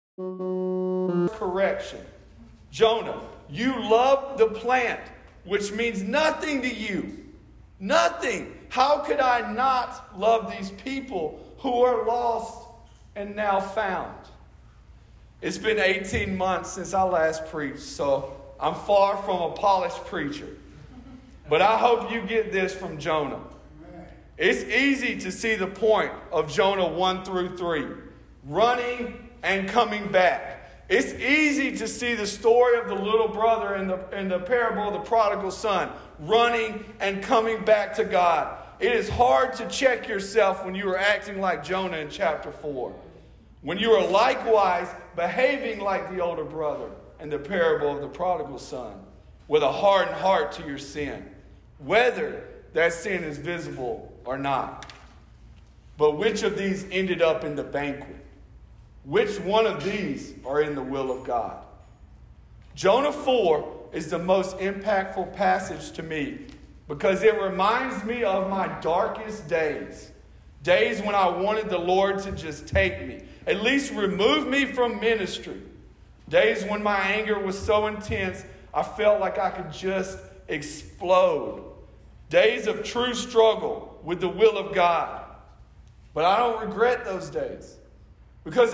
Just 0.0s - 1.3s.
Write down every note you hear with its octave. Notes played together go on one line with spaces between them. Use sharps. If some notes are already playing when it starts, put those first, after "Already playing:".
F#3
F#3
F3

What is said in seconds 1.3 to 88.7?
correction. Jonah, you love the plant, which means nothing to you. Nothing. How could I not love these people who are lost and now found? It's been 18 months since I last preached, so I'm far from a polished preacher. But I hope you get this from Jonah. It's easy to see the point of Jonah 1 through 3 running and coming back. It's easy to see the story of the little brother in the, in the parable of the prodigal son running and coming back to God. It is hard to check yourself when you are acting like Jonah in chapter 4. When you are likewise behaving like the older brother in the parable of the prodigal son, with a hardened heart to your sin, whether that sin is visible or not. But which of these ended up in the banquet? Which one of these are in the will of God? Jonah 4 is the most impactful passage to me because it reminds me of my darkest days. Days when I wanted the Lord to just take me, at least remove me from ministry. Days when my anger was so intense, I felt like I could just explode. Days of true struggle with the will of God. But I don't regret those days. Because